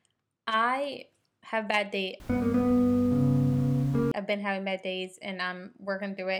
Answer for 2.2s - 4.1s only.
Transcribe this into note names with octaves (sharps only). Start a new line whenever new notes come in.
G2 B3
A#3
B3
G2
C#3
C#3
C#3 A#3